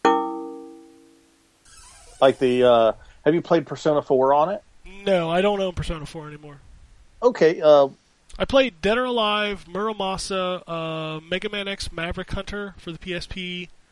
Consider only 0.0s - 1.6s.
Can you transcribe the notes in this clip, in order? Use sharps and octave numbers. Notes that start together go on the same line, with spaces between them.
C#4 E4 A#4 G5 D6 D#6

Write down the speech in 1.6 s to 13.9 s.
Like the uh, have you played Persona Four on it? no, I don't own Persona 4 anymore. Okay, uh, I played Dead or Alive, Muramasa, uh, Mega Man X Maverick Hunter for the PSP.